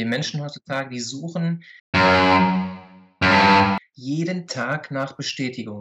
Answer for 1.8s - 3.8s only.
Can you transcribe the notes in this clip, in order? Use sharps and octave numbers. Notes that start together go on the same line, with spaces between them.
F#2
F#2
G2